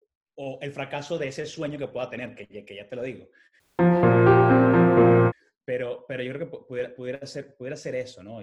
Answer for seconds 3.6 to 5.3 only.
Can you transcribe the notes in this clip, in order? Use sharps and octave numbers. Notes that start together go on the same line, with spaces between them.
F3
A#2
G4
C4
F3
A#2